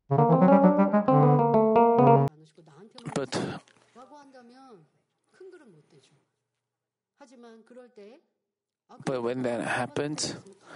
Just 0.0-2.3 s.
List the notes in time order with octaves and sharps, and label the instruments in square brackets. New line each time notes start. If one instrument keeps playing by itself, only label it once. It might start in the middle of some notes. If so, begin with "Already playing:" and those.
[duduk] C#3
[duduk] D3 [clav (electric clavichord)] A#3
[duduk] E3
[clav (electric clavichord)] C4
[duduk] F#3
[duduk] G3 [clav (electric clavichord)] C#4
[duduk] F#3 [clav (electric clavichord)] D4
[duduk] G3
G#3
[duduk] D3 [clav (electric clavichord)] C4
[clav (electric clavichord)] B3
A#3
A3
A#3
[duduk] C#3 [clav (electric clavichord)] B3
[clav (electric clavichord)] A#3